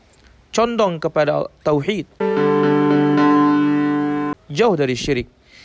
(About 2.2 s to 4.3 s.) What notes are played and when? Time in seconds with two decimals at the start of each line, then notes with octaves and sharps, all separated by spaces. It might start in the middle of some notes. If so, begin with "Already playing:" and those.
Already playing: G3 A4
2.37 D3
2.63 D3
2.91 D3
3.17 D3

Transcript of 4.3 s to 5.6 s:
jauh dari syirik